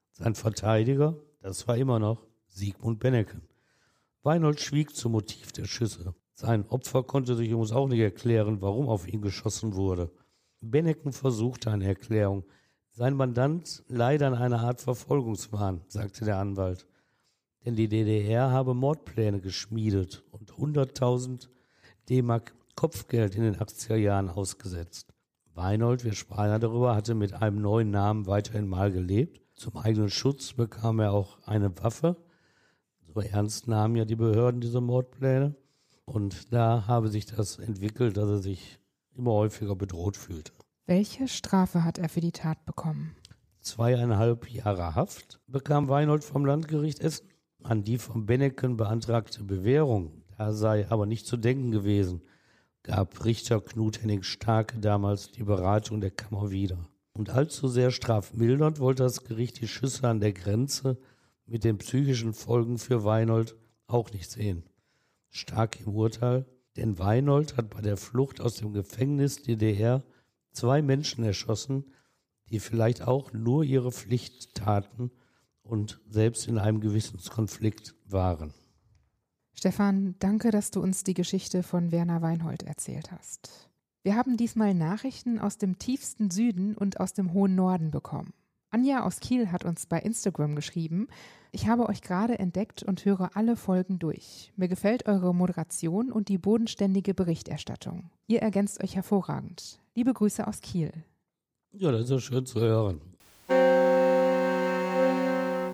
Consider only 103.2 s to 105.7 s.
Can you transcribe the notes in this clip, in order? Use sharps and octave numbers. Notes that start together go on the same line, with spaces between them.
F#3 C4